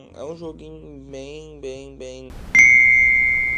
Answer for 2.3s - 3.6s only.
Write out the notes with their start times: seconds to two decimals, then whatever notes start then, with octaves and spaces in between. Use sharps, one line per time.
2.55 C7 C#7